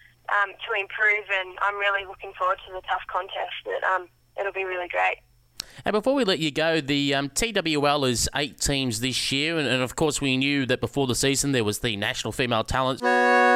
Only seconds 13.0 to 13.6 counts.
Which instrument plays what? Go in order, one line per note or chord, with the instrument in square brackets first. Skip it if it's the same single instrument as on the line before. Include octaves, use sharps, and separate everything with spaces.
[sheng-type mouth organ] B3 F#4 C#5